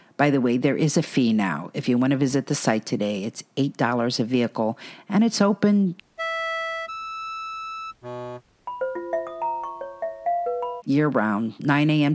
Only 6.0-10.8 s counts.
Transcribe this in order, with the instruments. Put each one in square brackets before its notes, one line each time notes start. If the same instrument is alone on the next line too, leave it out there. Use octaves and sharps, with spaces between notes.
[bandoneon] E5
E6
B2
[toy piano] B5
C5
F4
E5
D#6
A#5
C#6
C#5
E5
F5
B4
B5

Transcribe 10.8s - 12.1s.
year round, 9 a.m.